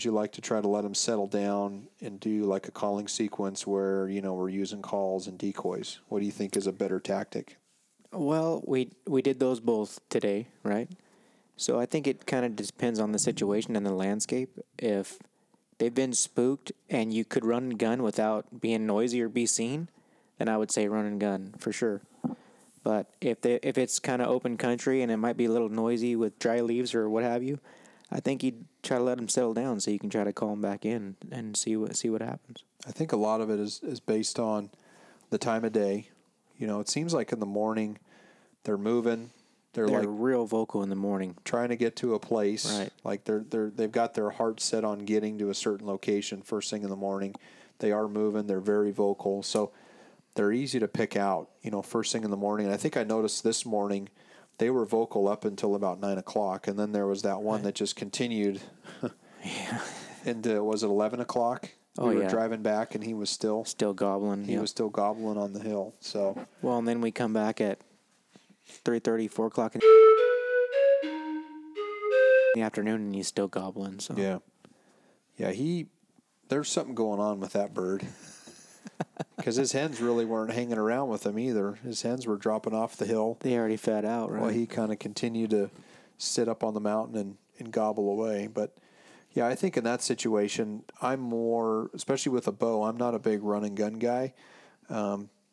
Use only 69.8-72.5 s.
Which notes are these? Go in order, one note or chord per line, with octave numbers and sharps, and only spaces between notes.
A4
B4
C#5
D#4
G#4
C5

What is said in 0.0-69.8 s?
you like to try to let them settle down and do like a calling sequence where, you know, we're using calls and decoys? What do you think is a better tactic? Well, we we did those both today, right? So I think it kind of depends on the situation and the landscape. If they've been spooked and you could run and gun without being noisy or be seen, then I would say run and gun for sure. But if they if it's kind of open country and it might be a little noisy with dry leaves or what have you, I think you'd try to let them settle down so you can try to call them back in and see what see what happens. I think a lot of it is, is based on the time of day. You know, it seems like in the morning they're moving. They're, They're like real vocal in the morning. trying to get to a place. Right. Like they're they're they've got their heart set on getting to a certain location first thing in the morning. They are moving. They're very vocal. So they're easy to pick out. You know, first thing in the morning. And I think I noticed this morning they were vocal up until about nine o'clock, and then there was that one Right. that just continued Yeah. into was it eleven o'clock? Oh, we were yeah. driving back, and he was still Still gobbling. he yep. was still gobbling on the hill. So well, and then we come back at 3.30, 4 o'clock in